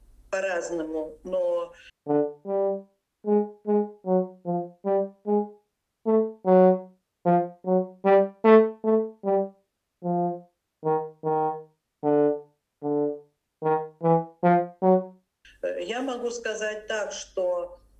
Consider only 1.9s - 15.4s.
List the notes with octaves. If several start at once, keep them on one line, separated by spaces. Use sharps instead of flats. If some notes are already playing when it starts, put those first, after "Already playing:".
D3
G3
G#3
G#3
F#3
F3
G3
G#3
A3
F#3
F3
F#3
G3
A3
A3
G3
F3
D#3
D#3
D3
D3
D#3
E3
F3
F#3